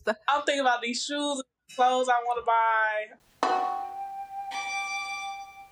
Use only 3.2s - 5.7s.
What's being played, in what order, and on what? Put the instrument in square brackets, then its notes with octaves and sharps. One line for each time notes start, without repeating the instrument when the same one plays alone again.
[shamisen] F#4 [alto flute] G5
[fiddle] D6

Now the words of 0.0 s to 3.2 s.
So- I'm thinking about these shoes, clothes I want to buy.